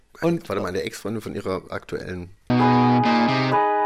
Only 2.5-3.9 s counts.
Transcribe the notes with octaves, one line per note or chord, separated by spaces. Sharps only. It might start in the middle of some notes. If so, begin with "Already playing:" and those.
Already playing: B2 D#4
G#4 B4 D#5
A#2 D#4
C3
G#4 B4 D#5